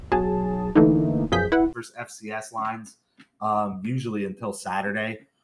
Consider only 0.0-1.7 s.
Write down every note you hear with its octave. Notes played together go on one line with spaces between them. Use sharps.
B1 F#3 G#4 A5
D3 E3 A3 A#3 D#4
F#2 B2 F3 G#4 G6 B6
E4 B4 F#5